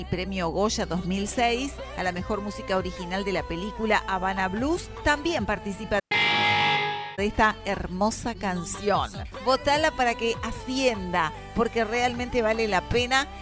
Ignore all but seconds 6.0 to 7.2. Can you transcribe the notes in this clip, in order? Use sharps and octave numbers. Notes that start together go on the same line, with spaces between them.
G#4 A#4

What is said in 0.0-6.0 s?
premio Goya 2006 a la mejor música original de la película Habana Blues, también participa